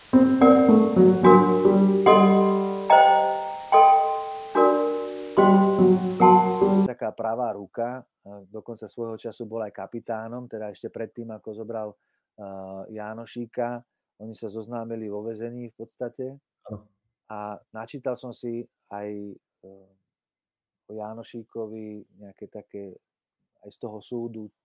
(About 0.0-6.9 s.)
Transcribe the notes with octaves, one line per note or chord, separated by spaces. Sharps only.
C4
C4 A#4 D5 F#5
A3
F#3
F#3 D4 F#4 A#4
G3
G3 A4 D#5 F#5 C6
C5 D#5 G5 A#5
A4 D#5 G5 C6
D4 F#4 A#4 D5
G3 F#4 C5 D#5 G5 C6
F#3
F#3 A#4 F#5 A5 C6
G3